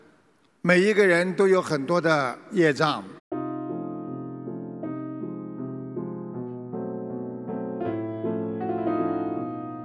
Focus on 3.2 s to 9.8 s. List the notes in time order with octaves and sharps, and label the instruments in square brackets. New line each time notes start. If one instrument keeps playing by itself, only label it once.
[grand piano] C3 D#4 F4
F3 A3 C#4
C3
F3 A3 C#4
C3 D#4
F3 G#3
C3
F3 G#3
B2
F#3 A3 C4
B2
F#3 A3 C4
F4
A2 E4
F3 A3 C#4
A2 F#4
F4
E4
D#4 F4
F3 A3 C#4
B2